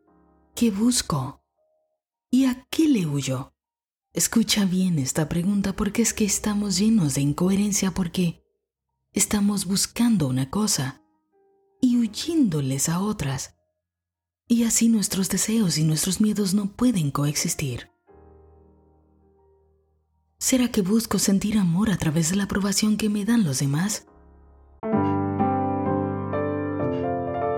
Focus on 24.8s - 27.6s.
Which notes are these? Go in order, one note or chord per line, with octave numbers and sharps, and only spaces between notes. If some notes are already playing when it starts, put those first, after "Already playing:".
A3
G2 D3 G3
G3 C4
G2 D3 G4 C5
A4 D5
F2 C3 A4 D5
C5 F5
D5
F5
A4 D5